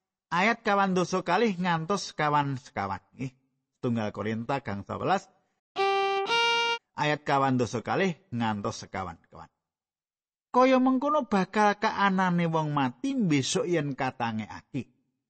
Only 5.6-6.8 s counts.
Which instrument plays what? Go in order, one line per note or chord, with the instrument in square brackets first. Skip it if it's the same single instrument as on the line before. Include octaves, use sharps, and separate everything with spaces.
[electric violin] G4
A#4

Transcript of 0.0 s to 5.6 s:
ayat kawan dosa kalih ngantos kawan sekawan. Nggih, setunggal Korinta kang 11